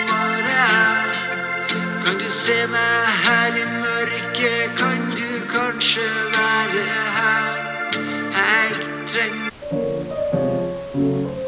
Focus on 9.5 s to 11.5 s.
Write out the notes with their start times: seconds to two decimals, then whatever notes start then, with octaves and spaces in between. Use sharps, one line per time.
9.61 D5
9.71 D3 F3 A#3 C#5
10.02 C#5
10.10 D#5
10.17 D5
10.32 C3 F3 G#3 C#5
10.94 C#3 F#3 A3
11.25 C5